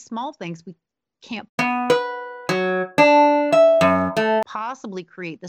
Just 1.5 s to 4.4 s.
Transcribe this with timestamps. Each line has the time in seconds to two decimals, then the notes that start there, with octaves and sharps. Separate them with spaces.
1.59 B3
1.90 B4
2.49 F#3
2.98 D4
3.52 E5
3.81 F#2
4.17 A3